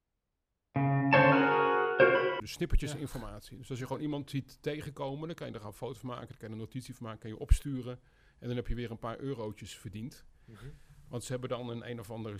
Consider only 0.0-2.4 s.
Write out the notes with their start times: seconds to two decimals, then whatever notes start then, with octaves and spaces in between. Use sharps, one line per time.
0.76 C#3
1.13 D3 C#4 C5 C#5 A5
1.32 F#4 G#4 A#4 G#5 F6
2.00 F4 F#4 A#4 C5
2.15 B5